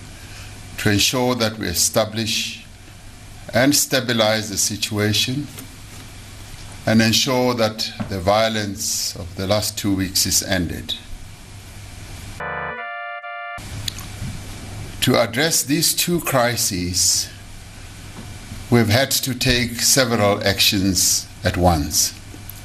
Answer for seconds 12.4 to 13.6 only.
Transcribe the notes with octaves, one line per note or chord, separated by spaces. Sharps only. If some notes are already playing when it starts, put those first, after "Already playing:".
Already playing: D#2 D3 F3 B4 D5
D5 F5
D5 F5